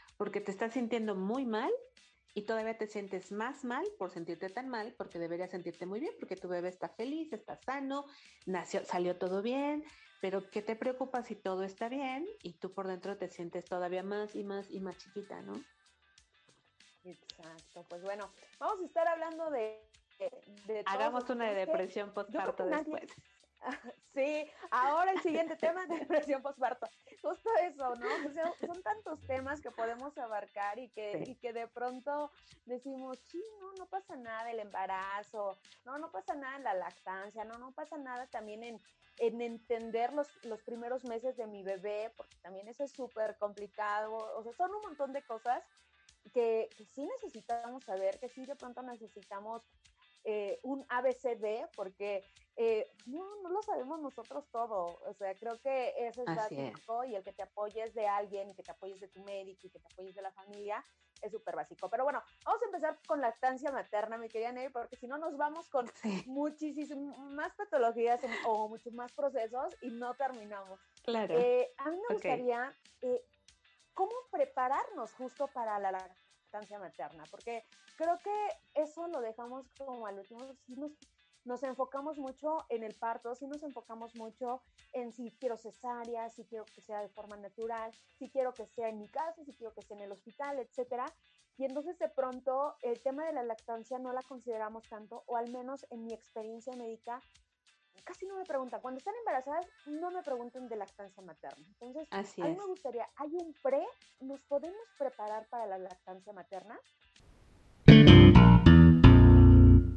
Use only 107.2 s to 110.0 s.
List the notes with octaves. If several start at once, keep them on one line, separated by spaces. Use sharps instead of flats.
D3 G#3 A3
C2 G2 F3
A#1
E2
A#1 F2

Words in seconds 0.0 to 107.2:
porque te estás sintiendo muy mal y todavía te sientes más mal por sentirte tan mal, porque deberías sentirte muy bien, porque tu bebé está feliz, está sano, nació, salió todo bien, pero ¿qué te preocupa si todo está bien y tú por dentro te sientes todavía más y más y más chiquita, ¿no? Exacto, pues bueno, vamos a estar hablando de... Hagamos una de depresión postparto después. Sí, ahora el siguiente tema de depresión postparto. Justo eso, ¿no? son tantos temas que podemos abarcar y que, que de pronto decimos, sí, no, no pasa nada el embarazo, no, no pasa nada en la lactancia, no, no pasa nada también en, en entender los, los primeros meses de mi bebé, porque también eso es súper complicado. O sea, son un montón de cosas que, que sí necesitamos saber, que sí de pronto necesitamos eh, un ABCD, porque eh, no, no lo sabemos nosotros todo. O sea, creo que eso es básico y el que te apoyes de alguien, que te apoyes de tu médico y que te apoyes de la familia es súper básico. Pero bueno, vamos a empezar con lactancia materna, mi querida Ney, porque si no nos vamos con muchísimas más patologías o muchos más procesos y no terminamos. Claro. Eh, a mí me gustaría, ¿cómo prepararnos justo para la lactancia? Materna, porque creo que eso lo dejamos como al último, nos, nos enfocamos mucho en el parto, si nos enfocamos mucho en si quiero cesárea, si quiero que sea de forma natural, si quiero que sea en mi casa, si quiero que sea en el hospital, etcétera. Y entonces de pronto el tema de la lactancia no la consideramos tanto, o al menos en mi experiencia médica, casi no me preguntan. Cuando están embarazadas, no me preguntan de lactancia materna. Entonces, a mí me gustaría, ¿hay un pre? ¿Nos podemos preparar para la lactancia materna?